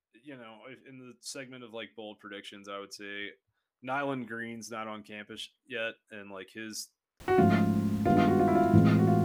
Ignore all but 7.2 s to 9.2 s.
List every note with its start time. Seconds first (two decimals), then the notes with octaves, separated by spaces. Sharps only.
7.28 F#4
7.38 G#2 F3 A3 C#4 F4
8.05 G2 D#3 G#3 B3 F4
8.17 F4
8.28 F#4
8.39 F4
8.48 E4
8.55 F4
8.73 A2 E3 G#3 C4
8.99 F#4
9.07 F4